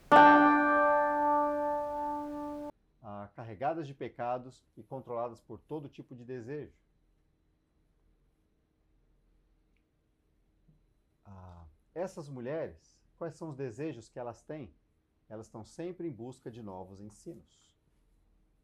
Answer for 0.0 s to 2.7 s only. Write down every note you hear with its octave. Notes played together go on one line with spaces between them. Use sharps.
D4 G5